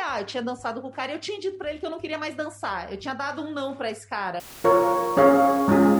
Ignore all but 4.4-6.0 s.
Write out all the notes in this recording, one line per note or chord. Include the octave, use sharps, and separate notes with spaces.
F4 A#4 C#5
C#4 G#4 C#5 F5
G#3 C#4 F4 G#4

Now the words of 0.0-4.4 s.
ah, eu tinha dançado com o cara e eu tinha dito pra ele que eu não queria mais dançar. Eu tinha dado um não pra esse cara